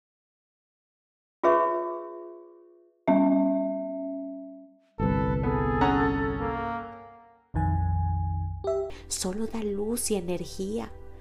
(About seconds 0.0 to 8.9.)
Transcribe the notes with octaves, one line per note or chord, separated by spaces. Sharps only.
F4 G#4 B4 C#5 E5 C#6
G3 C#4 E5
G1 C2 A4 B4
B3 G#4 A4
C#4 F#5 A#5
A#3
A#1 F2 D#3 G#5
G4 E5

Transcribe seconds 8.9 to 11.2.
solo da luz y energía,